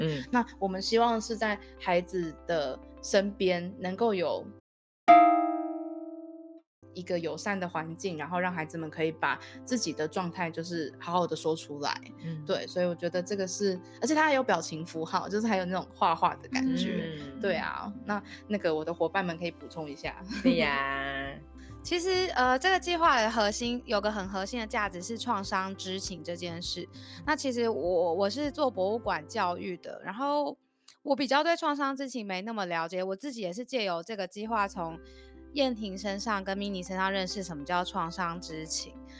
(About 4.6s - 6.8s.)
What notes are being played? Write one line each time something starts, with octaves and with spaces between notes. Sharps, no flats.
D#4 E4 F5 G5